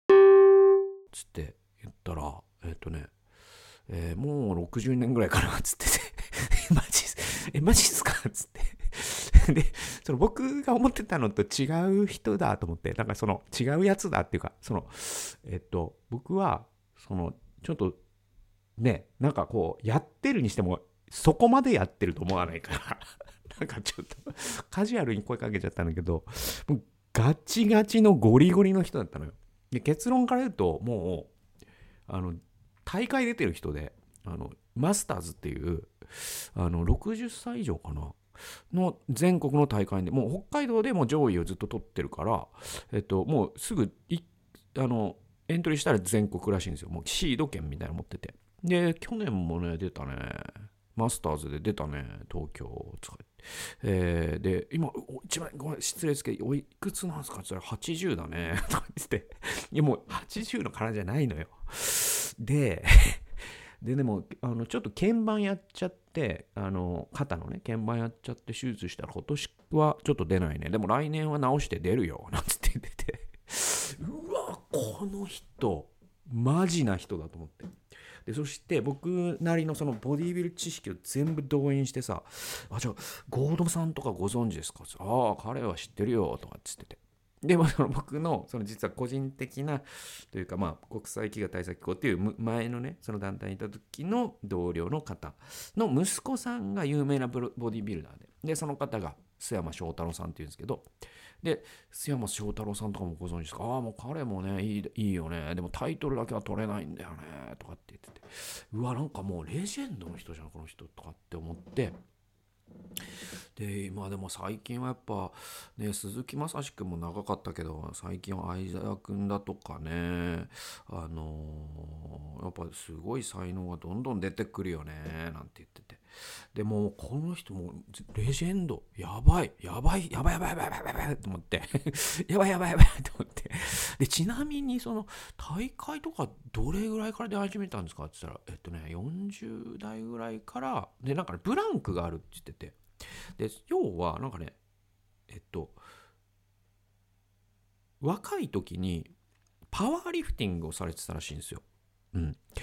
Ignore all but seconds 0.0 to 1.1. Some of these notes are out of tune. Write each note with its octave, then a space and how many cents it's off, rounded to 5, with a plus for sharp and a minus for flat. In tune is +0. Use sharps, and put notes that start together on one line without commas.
G4 -10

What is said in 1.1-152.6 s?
つって言ったら、えっ、とね、えー、もう60年ぐらいかな つってて。マジえ、マジっすか？つって。で、その僕が思ってたのと違う人だと思って、なんかその違うやつだっていうか、その、えっと、僕は、その、ちょっと、ね、なんかこう、やってるにしても、そこまでやってると思わないから。なんかちょっと、カジュアルに声かけちゃったんだけど、もうガチガチのゴリゴリの人だったのよ。で結論から言うと、もう、あの、大会出てる人で、あの、マスターズっていう、あの、60歳以上かな。の全国の大会で、もう北海道でも上位をずっと取ってるから、えっと、もうすぐあの、エントリーしたら全国らしいんですよ。もうシード権みたいなの持ってて。で、去年もね、出たね。マスターズで出たね、東京使っ。えー、で、今、一番、ごめん、失礼ですけど、おいくつなんですか？って言ったら、80だね。とか言って、いや、もう80の体じゃないのよ。で、で、でも、あの、ちょっと鍵盤やっちゃって、あの、肩のね、鍵盤やっちゃって手術したら今年はちょっと出ないね。でも来年は直して出るよ。なんつって言ってて。うわ、この人、マジな人だと思って。で、そして僕なりのそのボディービル知識を全部動員してさ、あ、じゃあ、ゴードさんとかご存知ですかああ、彼は知ってるよ、とかっつってて。でもその僕のその実は個人的なというかまあ国際企業対策機構っていう前のねその団体にいた時の同僚の方の息子さんが有名なボディビルダーででその方が須山翔太郎さんっていうんですけど。で須山翔太郎さんとかもご存知ですか？ああもう彼もねいいいいよね。でもタイトルだけは取れないんだよね。とかって言ってて。うわなんかもうレジェンドの人じゃんこの人とかって思って。で今でも最近はやっぱね鈴木雅史君も長かったけど最近は相沢君だとかねあのー、やっぱすごい才能がどんどん出てくるよねなんて言ってて。でもこの人もレジェンドやばいやばいやばいやばいやばいやばいやばいと思ってやばいやばいやばいと思って でちなみにその大会とかどれぐらいから出始めたんですかって言ったらえっとね40代ぐらいからでなんかねブランクがあるって言ってて で要はなんかねえっと若い時にパワーリフティングをされてたらしいんですよ。うん、